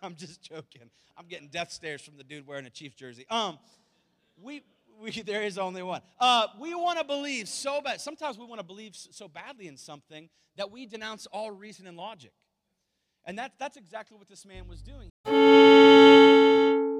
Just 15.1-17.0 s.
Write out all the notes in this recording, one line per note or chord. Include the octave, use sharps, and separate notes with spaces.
C#4 A4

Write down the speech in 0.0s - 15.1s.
I'm just joking. I'm getting death stares from the dude wearing a Chiefs jersey. Um, we, we, there is only one. Uh, we want to believe so bad. Sometimes we want to believe so badly in something that we denounce all reason and logic. And that, that's exactly what this man was doing.